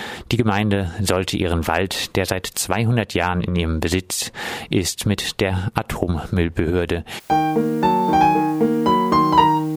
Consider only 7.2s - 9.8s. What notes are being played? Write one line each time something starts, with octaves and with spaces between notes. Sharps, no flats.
D#3 G5
A#3
F#3 A5
D#3 G5
G#5
D#3
A#3
F#3 B5
D#3 C6
B5
D#3 A#5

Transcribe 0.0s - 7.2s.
Die Gemeinde sollte ihren Wald, der seit 200 Jahren in ihrem Besitz ist, mit der Atommüllbehörde